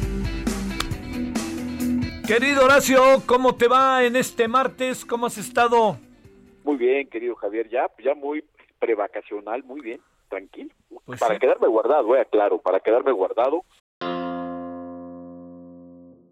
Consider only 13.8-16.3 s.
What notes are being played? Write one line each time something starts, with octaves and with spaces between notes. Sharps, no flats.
F2 F4